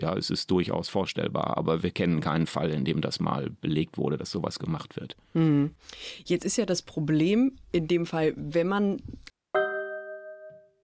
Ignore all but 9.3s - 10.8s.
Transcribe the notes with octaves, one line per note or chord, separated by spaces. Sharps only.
G4 D#5 F#5 E6 G6